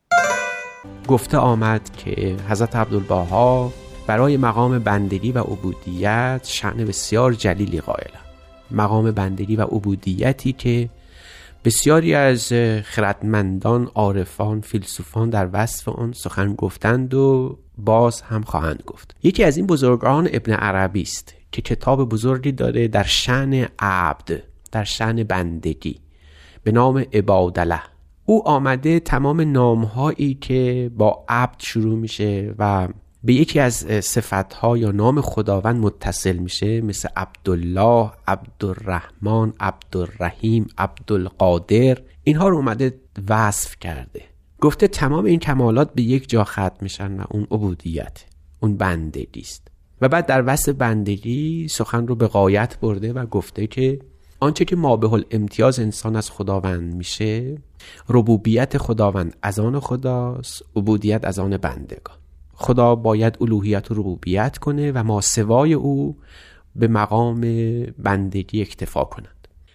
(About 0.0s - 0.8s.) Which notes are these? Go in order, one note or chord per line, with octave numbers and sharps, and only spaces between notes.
F5
C5
D5
B4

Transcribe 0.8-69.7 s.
گفته آمد که حضرت عبدالبها برای مقام بندگی و عبودیت شعن بسیار جلیلی قائلند. مقام بندگی و عبودیتی که بسیاری از خردمندان عارفان فیلسوفان در وصف آن سخن گفتند و باز هم خواهند گفت. یکی از این بزرگان ابن عربی است که کتاب بزرگی داره در شن عبد در شن بندگی به نام عبادله. او آمده تمام نامهایی که با عبد شروع میشه و به یکی از صفتها یا نام خداوند متصل میشه مثل عبدالله عبدالرحمن عبدالرحیم عبدالقادر. اینها رو اومده وصف کرده. گفته تمام این کمالات به یک جا ختم میشن و اون عبودیت اون بندگی است. و بعد در وصف بندگی سخن رو به قایت برده و گفته که آنچه که ما به امتیاز انسان از خداوند میشه ربوبیت خداوند از آن خداست عبودیت از آن بندگان. خدا باید الوهیت و ربوبیت کنه و ما سوای او به مقام بندگی اکتفا کنند